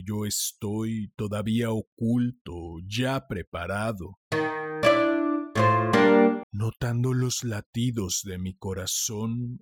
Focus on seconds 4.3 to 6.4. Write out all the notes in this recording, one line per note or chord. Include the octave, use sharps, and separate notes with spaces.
D#3
D4 E4 D5
A2 F4 C5
G3 A#3 D4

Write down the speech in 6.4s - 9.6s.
notando los latidos de mi corazón,